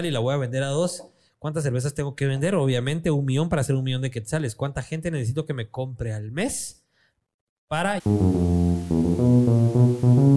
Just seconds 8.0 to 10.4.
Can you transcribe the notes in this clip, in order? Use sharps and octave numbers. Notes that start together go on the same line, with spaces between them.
G#2
F#2
F2
E2
F2
B2
A#2
B2
B2
C#3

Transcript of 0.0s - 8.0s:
y la voy a vender a dos, ¿cuántas cervezas tengo que vender? Obviamente un millón para hacer un millón de quetzales. ¿Cuánta gente necesito que me compre al mes para